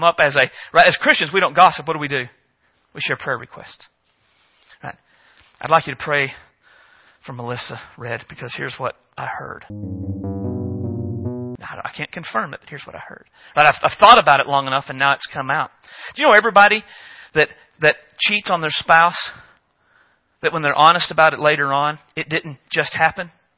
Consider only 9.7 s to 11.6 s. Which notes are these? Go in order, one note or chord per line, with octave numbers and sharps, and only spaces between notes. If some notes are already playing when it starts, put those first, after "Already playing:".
Already playing: G#2
F#2
G2
G2
B2
A#2
B2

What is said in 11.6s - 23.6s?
Now, I can't confirm it, but here's what I heard. But I've, I've thought about it long enough and now it's come out. Do you know everybody that, that cheats on their spouse, that when they're honest about it later on, it didn't just happen?